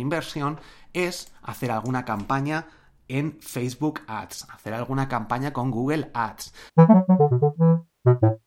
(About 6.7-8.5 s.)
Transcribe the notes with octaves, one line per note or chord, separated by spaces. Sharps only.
E3
A3
F#3
F#3
D3
B2
D3
E3
B2
A2